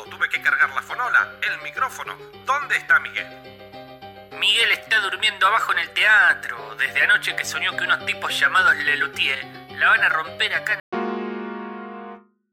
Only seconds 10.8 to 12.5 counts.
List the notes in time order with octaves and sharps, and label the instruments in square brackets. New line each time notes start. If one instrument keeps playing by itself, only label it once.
[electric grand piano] G#3 A#3 F4 F#4